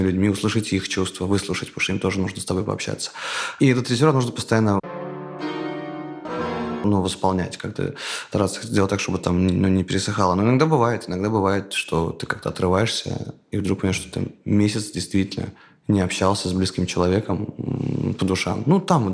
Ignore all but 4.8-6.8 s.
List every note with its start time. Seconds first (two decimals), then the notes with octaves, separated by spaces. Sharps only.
4.83 D3 F3 F#3
5.39 D4 D#4 A#4
6.25 A#1 F2 A#2 D#4 B4
6.39 E2 A#3 F4 F#4 C#5 G#6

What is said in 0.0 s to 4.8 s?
людьми, услышать их чувства, выслушать, потому что им тоже нужно с тобой пообщаться. И этот резервуар нужно постоянно